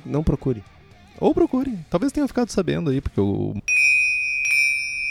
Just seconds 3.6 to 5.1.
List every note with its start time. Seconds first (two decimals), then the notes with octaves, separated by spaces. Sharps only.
3.68 D#7
3.77 D7
3.84 D#7
4.45 D#7
4.51 D7